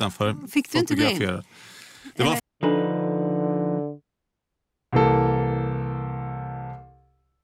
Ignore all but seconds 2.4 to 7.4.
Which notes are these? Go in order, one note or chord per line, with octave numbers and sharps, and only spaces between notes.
D3 F3 D4 D#4 A4 B4 G#5
C2 E3 A#3 A4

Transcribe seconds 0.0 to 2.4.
utanför Fick du inte in? Det var Eller?